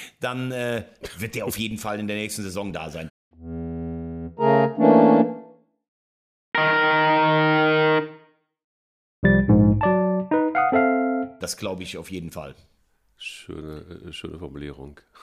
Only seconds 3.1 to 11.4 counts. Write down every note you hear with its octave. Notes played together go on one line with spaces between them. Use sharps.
E2
C#3 A3 G#4 A#4 A#5
E3 A3 A#3 C#4 D4
D#3 A#4
C2 F3 G3 A6
A#1 G#2
F#3 D5 A5
D#4 B4
F5 F#5 D#6
C4 A4 E5 F5